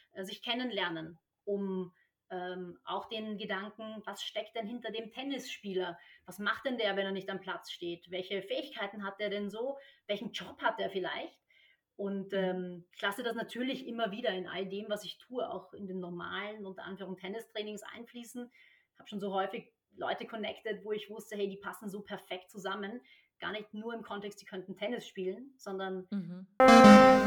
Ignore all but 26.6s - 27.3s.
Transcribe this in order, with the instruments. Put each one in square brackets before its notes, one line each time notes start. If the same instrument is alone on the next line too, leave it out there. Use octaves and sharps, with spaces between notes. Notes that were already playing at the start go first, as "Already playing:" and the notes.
Already playing: [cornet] C4
[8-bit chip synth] A#3
G#3